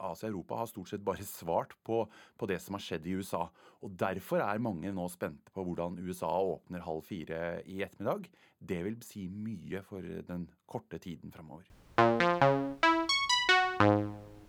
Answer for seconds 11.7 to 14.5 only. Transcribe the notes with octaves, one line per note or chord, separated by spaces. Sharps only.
A#2
F3
C#3
E4
C#6
B5
F#4
G#2